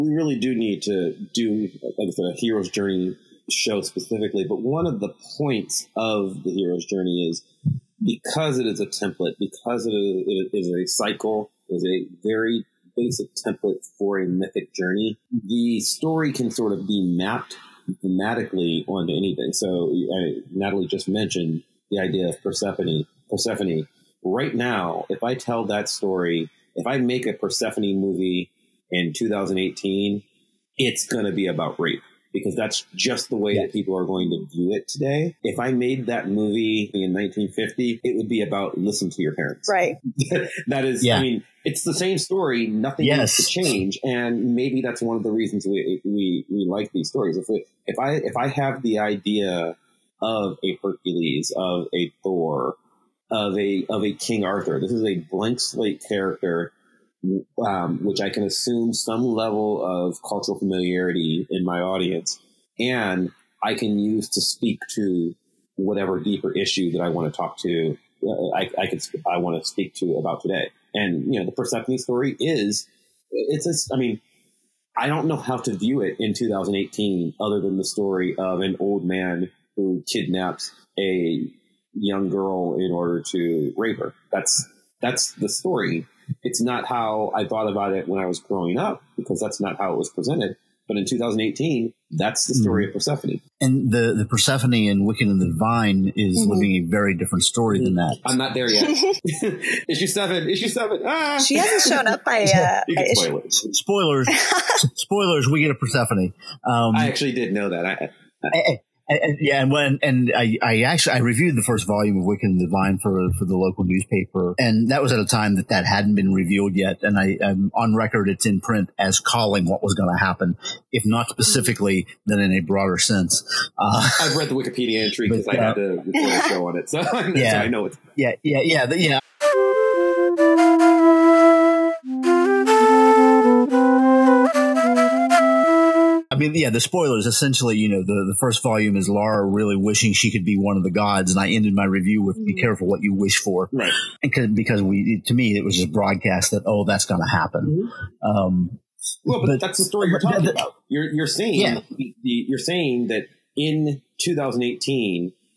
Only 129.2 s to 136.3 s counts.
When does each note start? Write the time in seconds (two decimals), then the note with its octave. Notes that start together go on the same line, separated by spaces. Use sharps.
129.42 D5
129.53 G4 C5
129.74 A4
129.95 F4
130.16 F4
130.37 E4 D5
130.57 F5
130.79 F5
130.99 E5
132.04 C4
132.24 F4
132.46 G4
132.66 A4
132.79 B3
132.87 C4
133.15 C4
133.43 B3
133.67 D4
133.70 C4 B4
133.99 C5
134.27 B4
134.46 E5
134.54 C4 D5
134.75 E5
134.82 B3
134.87 F5
134.96 E5
135.10 C4
135.18 F5
135.30 F5
135.38 C4 E5
135.65 E4
135.93 E4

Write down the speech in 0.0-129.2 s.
We really do need to do like I said, a hero's journey show specifically. But one of the points of the hero's journey is because it is a template, because it is a cycle, is a very basic template for a mythic journey. The story can sort of be mapped thematically onto anything. So uh, Natalie just mentioned the idea of Persephone. Persephone. Right now, if I tell that story, if I make a Persephone movie in 2018, it's going to be about rape because that's just the way that people are going to view it today. If I made that movie in 1950, it would be about listen to your parents. Right. that is, yeah. I mean, it's the same story. Nothing yes. needs to change. And maybe that's one of the reasons we, we, we like these stories. If, we, if I, if I have the idea of a Hercules, of a Thor, of a, of a King Arthur, this is a blank slate character um, which I can assume some level of cultural familiarity in my audience, and I can use to speak to whatever deeper issue that I want to talk to. Uh, I, I could I want to speak to about today, and you know the Persephone story is it's I mean I don't know how to view it in 2018 other than the story of an old man who kidnaps a young girl in order to rape her. That's that's the story. It's not how I thought about it when I was growing up because that's not how it was presented. But in 2018, that's the story mm-hmm. of Persephone. And the, the Persephone in Wicked and the Divine is mm-hmm. living a very different story than that. I'm not there yet. issue seven, issue seven. Ah! She hasn't shown up by, uh, you can spoil it. Spoilers. Spoilers. We get a Persephone. Um, I actually did know that. I, I, and, yeah, and when and I, I actually I reviewed the first volume of Wicked and Divine for for the local newspaper, and that was at a time that that hadn't been revealed yet. And I um, on record, it's in print as calling what was going to happen, if not specifically, then in a broader sense. Uh, I've read the Wikipedia entry because I had to uh, record a show on it, so, yeah, so I know it. Yeah, yeah, yeah, the, yeah.